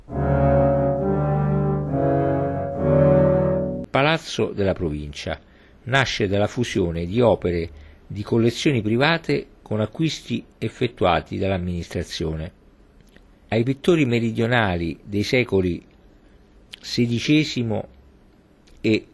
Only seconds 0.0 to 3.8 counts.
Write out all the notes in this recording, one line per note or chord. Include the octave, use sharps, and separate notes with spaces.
D2 C#3 F#3
D2 D3 G3
F#2 C#3 E3
E2 D3 F#3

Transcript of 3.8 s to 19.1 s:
Palazzo della Provincia. Nasce dalla fusione di opere di collezioni private con acquisti effettuati dall'amministrazione. Ai pittori meridionali dei secoli XVI e